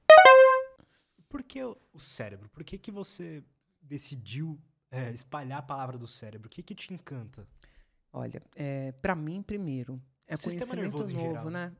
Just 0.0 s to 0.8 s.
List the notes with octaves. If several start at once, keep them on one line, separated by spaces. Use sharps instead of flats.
D#5
F#5
C5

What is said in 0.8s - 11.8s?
por que o cérebro? Por que, que você decidiu é, espalhar a palavra do cérebro? O que, que te encanta? Olha, é, para mim, primeiro, é Sistema conhecimento novo, geral, né?